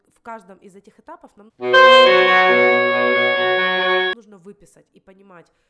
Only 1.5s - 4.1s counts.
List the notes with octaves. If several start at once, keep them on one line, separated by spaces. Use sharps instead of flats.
B2
C5
B2
F#3 C#5
F#3
B2
B2
B2
B2
F#3
F#3
F#3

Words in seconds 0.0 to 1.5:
в каждом из этих этапов нам